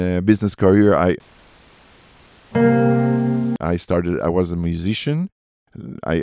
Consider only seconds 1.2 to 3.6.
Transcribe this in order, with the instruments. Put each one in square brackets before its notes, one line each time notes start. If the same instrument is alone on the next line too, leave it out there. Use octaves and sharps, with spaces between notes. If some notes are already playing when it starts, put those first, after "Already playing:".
[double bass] C3 [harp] A#3